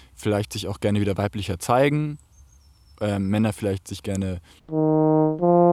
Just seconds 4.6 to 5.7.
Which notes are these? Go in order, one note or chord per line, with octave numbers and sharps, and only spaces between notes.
D#3
F3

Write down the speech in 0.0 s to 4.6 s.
vielleicht sich auch gerne wieder weiblicher zeigen, äh, Männer vielleicht sich gerne